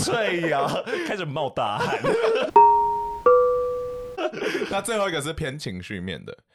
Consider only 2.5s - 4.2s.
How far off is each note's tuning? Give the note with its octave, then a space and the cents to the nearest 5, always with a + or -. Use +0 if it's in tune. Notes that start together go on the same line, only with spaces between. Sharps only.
G#4 +0 A#5 +0
B4 +0 D6 -15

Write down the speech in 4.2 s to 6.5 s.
那最后一个是偏情绪面的，